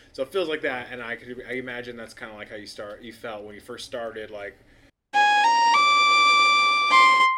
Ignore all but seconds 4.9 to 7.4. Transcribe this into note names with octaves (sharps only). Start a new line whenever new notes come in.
G#5
A#5
D6
C6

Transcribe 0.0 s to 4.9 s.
So it feels like that. And I could I imagine that's kind of like how you start. You felt when you first started, like